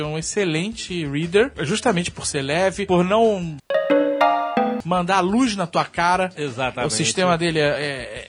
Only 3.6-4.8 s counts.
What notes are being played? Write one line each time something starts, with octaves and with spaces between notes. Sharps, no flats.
C#5 D#5
D4 B4 C#5
D#5 F5 G#5 A#5 D6 F6
A3 B3 B4 G5